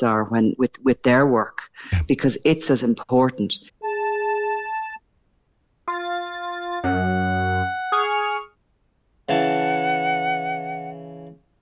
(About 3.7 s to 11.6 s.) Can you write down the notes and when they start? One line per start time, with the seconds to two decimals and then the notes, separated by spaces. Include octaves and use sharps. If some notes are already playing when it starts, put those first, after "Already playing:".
3.84 G#4 A5
5.88 F4 A6
6.84 F#2 F#5
7.92 G#4 C#6 F6
9.29 C#3 E3 F#5 A5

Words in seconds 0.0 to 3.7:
are when with, with their work, because it's as important.